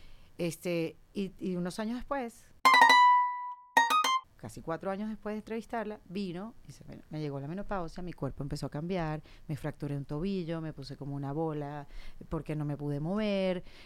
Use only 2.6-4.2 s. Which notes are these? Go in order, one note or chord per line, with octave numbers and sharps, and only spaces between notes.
C6
B5
A#5
B5
A#5
D#6
C6